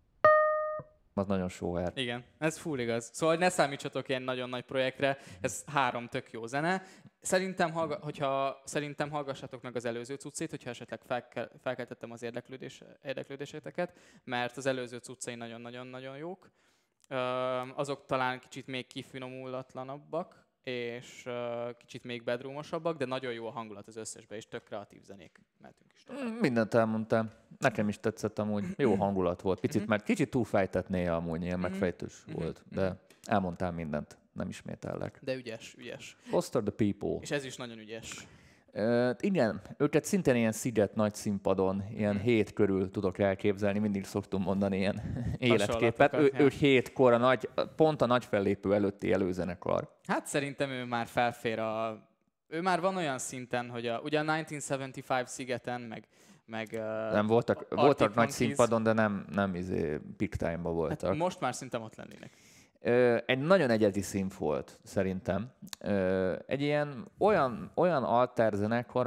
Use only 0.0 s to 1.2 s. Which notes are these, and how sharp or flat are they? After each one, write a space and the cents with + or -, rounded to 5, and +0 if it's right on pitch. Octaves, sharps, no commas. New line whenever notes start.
D#5 -20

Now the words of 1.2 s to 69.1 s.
az nagyon soher. Igen, ez full igaz. Szóval ne számítsatok ilyen nagyon nagy projektre, ez három tök jó zene. Szerintem, hallga, hogyha, szerintem hallgassatok meg az előző cuccét, hogyha esetleg felkel, felkeltettem az érdeklődés, érdeklődéseteket, mert az előző cuccai nagyon-nagyon-nagyon jók. Azok talán kicsit még kifinomulatlanabbak, és ö, kicsit még bedroomosabbak, de nagyon jó a hangulat az összesbe, és tök kreatív zenék. Mehetünk is tovább. Mindent elmondtam. Nekem is tetszett amúgy. Jó hangulat volt. Picit, Mhm. mert kicsit túlfejtett néha amúgy, ilyen megfejtős volt. De elmondtál mindent. Nem ismétellek. De ügyes, ügyes. Foster the people. És ez is nagyon ügyes. Uh, igen, őket szintén ilyen sziget nagy színpadon, ilyen Mhm. hét körül tudok elképzelni, mindig szoktunk mondani ilyen életképet. Ő, Hasonlatokat, ja. ő hétkor, a nagy, pont a nagy fellépő előtti előzenekar. Hát szerintem ő már felfér a... Ő már van olyan szinten, hogy a, ugye a 1975 szigeten, meg... meg Nem voltak, Arctic voltak nagy színpadon, de nem, nem izé peak time-ba voltak. Hát most már szerintem ott lennének. Egy nagyon egyedi színf volt, szerintem. Egy ilyen olyan, olyan alter zenekar,